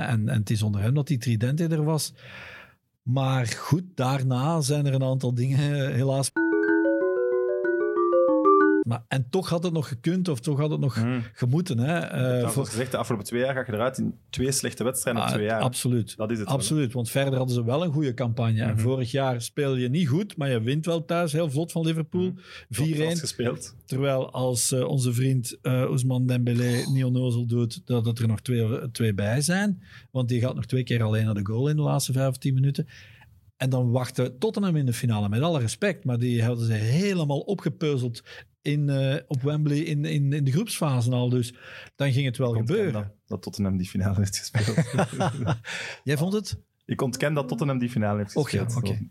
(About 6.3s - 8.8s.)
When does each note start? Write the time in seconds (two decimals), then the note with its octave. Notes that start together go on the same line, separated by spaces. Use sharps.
6.36 E4 F#6
6.52 G#4
6.63 G6
6.68 E4 F#6
6.85 C#5
7.01 F#4
7.16 B4
7.32 F#4
7.49 D5
7.64 F4 F#6
7.80 G#4
7.96 F4 D6
8.12 C5
8.28 D#4 C#6
8.45 G4 D6
8.61 D#4 F#6